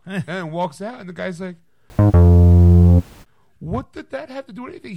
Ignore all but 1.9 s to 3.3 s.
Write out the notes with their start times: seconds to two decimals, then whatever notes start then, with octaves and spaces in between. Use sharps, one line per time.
1.99 G#2
2.14 F2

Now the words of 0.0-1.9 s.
and walks out, and the guy's like,